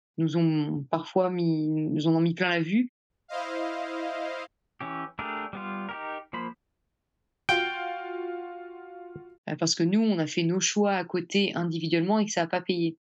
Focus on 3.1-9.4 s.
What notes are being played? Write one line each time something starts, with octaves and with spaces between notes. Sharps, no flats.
E4 C5 D#5 F5
E3 C#4 G4
A3 D4 G4 G#4 A#4
G3 B3 F4
D#4 G4 A#4
F3 A#3 C5 B5
F4 F#4 G5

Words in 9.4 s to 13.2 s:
parce que nous on a fait nos choix à côté individuellement et que ça a pas payé